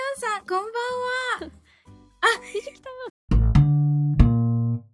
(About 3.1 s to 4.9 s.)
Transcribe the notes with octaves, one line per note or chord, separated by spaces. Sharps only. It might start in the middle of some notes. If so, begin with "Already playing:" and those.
A1
D3
A#2